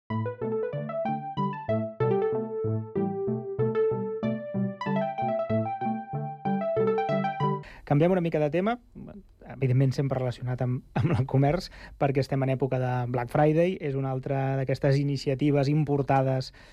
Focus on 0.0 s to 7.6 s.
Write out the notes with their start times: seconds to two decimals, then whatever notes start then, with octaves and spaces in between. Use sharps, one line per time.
0.10 A2 A3 B5
0.26 B4
0.41 B2 A4
0.45 A3
0.52 A4
0.63 B4
0.73 D3 A3 D5
0.89 E5
1.05 D3 A3 G5
1.37 D3 G3 B5
1.53 A5
1.68 A2 A3 E5
2.00 B2 G3 A4
2.11 G4
2.22 A4
2.32 B2 A3
2.64 A2 A3
2.95 A2 E3 G3 G4
3.27 B2 A3
3.59 B2 A3 A4
3.75 A4
3.91 B2 G3
4.23 B2 A3 D5
4.54 B2 G3
4.81 B5
4.86 D3 G3 A5
4.96 E5
5.01 G5
5.18 B2 A3 G5
5.28 E5
5.39 E5
5.49 A2 A3 E5
5.65 G5
5.81 B2 A3 G5
6.13 D3 A3
6.45 D3 G3 G5
6.61 E5
6.76 B2 G3 A4
6.87 A4
6.98 G5
7.09 D3 G3 E5
7.24 G5
7.40 D3 G3 B5